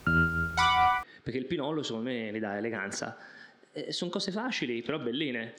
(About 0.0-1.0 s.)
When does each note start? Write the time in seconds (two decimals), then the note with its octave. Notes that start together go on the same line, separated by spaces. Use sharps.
0.07 E2 F6
0.57 F#5 B5 D6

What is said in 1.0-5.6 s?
perché il pinolo secondo me gli dà eleganza eh, sono cose facili, però belline.